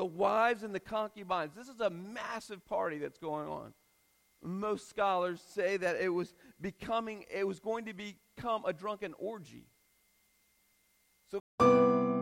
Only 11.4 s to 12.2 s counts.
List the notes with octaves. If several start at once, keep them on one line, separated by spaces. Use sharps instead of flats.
C3 G3 B3 E4 B4 D6